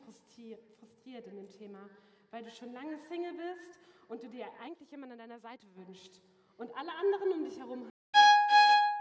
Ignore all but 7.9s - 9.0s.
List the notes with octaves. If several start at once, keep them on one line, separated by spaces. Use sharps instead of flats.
G#5
G#5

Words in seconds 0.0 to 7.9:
frustriert, in dem Thema, weil du schon lange Single bist und du dir eigentlich jemanden an deiner Seite wünschst. Und alle anderen um dich herum